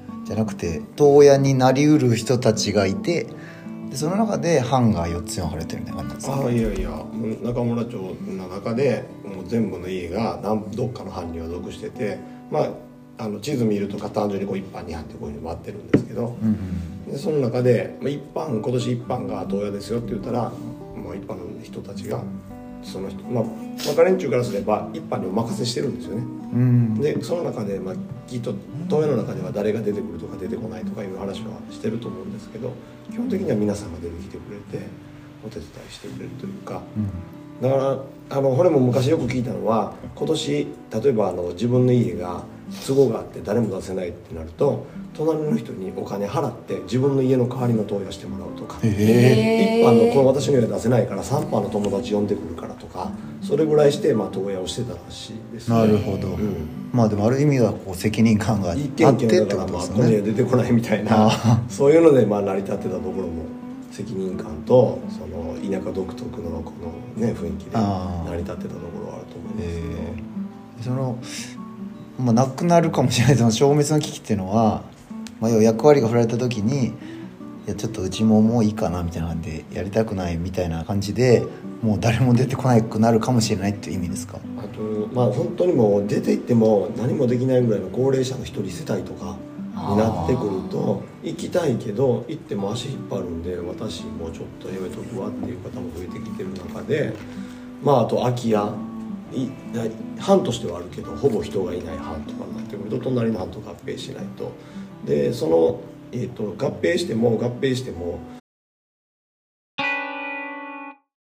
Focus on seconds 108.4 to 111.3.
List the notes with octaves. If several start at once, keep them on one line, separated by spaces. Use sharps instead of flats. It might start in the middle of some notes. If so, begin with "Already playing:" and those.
C#4 D4 G4 B4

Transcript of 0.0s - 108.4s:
じゃなくて当屋になりうる人たちがいて でその中で藩が4つに分かれてるみたいな感じです。かあいやいや中村町の中でもう全部の家が何どっかの藩には属しててまああの地図見ると単純にこう一般二藩ってこういうふうに回ってるんですけど、うんうんでその中で、まあ、一般今年一般が東屋ですよって言ったらもう一般の人たちがその人まあ若連中からすれば一般にお任せしてるんですよねうん。でその中で、まあ、きっと東屋の中では誰が出てくるとか出てこないとかいう話はしてると思うんですけど基本的には皆さんが出てきてくれてお手伝いしてくれるというか。だからあのこれも昔よく聞いたのは今年例えばあの自分の家が都合があって誰も出せないってなると隣の人にお金払って自分の家の代わりの投与してもらうとか。へえ一般のこの私の家は出せないから3般の友達呼んでくるからとか それぐらいしてまあ投与をしてたらしいですね。なるほど、うん。まあでもある意味はこう責任感があっ一てって軒一軒だこからまあこの家とですよね出てこないみたいなあそういうのでまあ成り立ってたところも責任感とその田舎独特のこのね雰囲気で成り立ってたところはあると思いますけど、えー。そのまあなくなるかもしれない。その消滅の危機っていうのは、まあ、要は役割が振られた時にいやちょっとうちももういいかなみたいな感じでやりたくないみたいな感じでもう誰も出てこなくなるかもしれないっていう意味ですか？あとまあ本当にもう出て行っても何もできないぐらいの高齢者の一人世帯とかになってくると行きたいけど行っても足引っ張るんで私もうちょっとやめとくわっていう方も増えてきてる中でまああと空き家。班としてはあるけどほぼ人がいない班とかになってくると隣の班と合併しないと。でその、えー、と合併しても合併しても